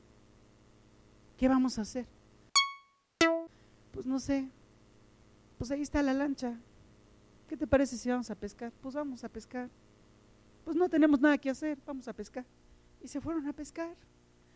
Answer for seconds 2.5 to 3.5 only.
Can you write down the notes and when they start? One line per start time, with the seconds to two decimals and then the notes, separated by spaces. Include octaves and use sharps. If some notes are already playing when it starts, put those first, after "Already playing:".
2.56 C#6
3.21 E4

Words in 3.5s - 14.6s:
Pues no sé, pues ahí está la lancha. ¿Qué te parece si vamos a pescar? Pues vamos a pescar. Pues no tenemos nada que hacer, vamos a pescar y se fueron a pescar.